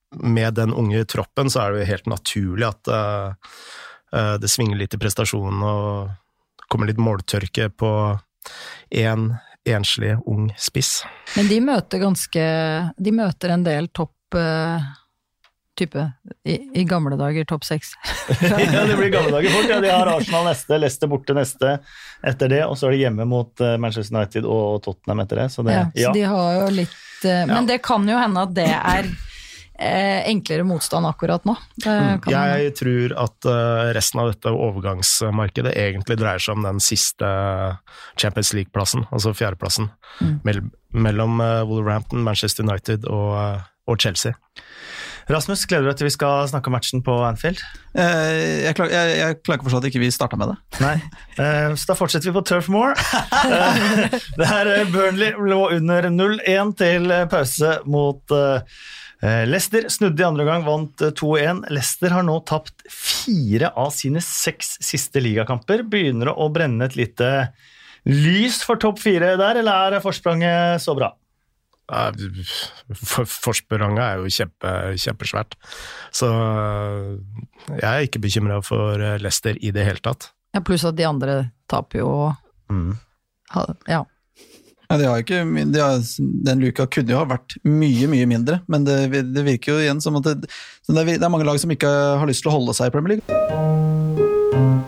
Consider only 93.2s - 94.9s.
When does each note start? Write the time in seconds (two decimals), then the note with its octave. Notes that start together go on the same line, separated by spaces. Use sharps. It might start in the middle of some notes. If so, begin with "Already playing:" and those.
93.29 D#5
93.49 D#3
94.17 G#4
94.52 C3